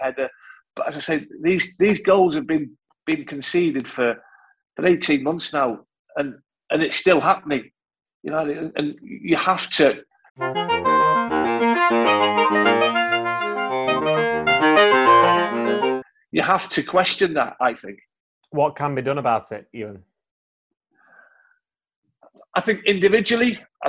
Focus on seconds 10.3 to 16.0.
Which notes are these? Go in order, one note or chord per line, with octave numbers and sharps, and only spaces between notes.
C3 F4
F3 G#4
F2 A#4
D#2 C5
D#3
A#3
D#2
A#2
A#3
F4
A#2
G#2 D#5
G#3 G#4
D#4 A#4
C5
G#2 D#5
A#2 F5
A#3 D#5
F4 F5
A#2 F5
F4
G#3 F5
C4 F5
C3
D#2 D#5
C5
D#3
D#5
A#3
D#2
C3 F5
D#3
G#3 D#5
C3 C5
A#2 C5
F3
G#3
A#2
G#3 C5
C3 A#4